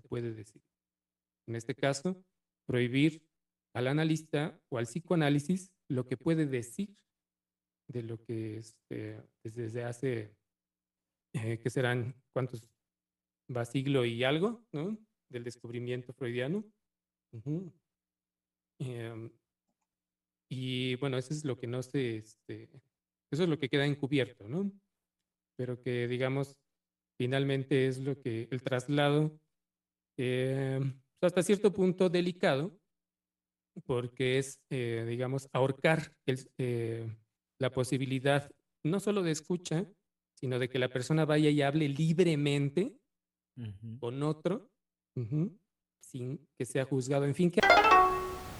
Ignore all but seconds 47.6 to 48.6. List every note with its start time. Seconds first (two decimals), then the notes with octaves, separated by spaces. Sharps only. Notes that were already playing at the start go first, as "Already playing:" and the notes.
47.63 G4
47.70 F5
47.77 G#4
47.84 A4
47.91 F#4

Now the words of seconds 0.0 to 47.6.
puede decir. En este caso, prohibir al analista o al psicoanálisis lo que puede decir de lo que este, desde hace, eh, que serán, ¿cuántos? Va siglo y algo, ¿no? Del descubrimiento freudiano. Em, y bueno, eso es lo que no se, este, eso es lo que queda encubierto, ¿no? Pero que, digamos, finalmente es lo que el traslado, eh, pues, hasta cierto punto delicado, porque es, eh, digamos, ahorcar eh, la posibilidad no solo de escucha, sino de que la persona vaya y hable libremente con otro, sin que sea juzgado, en fin, que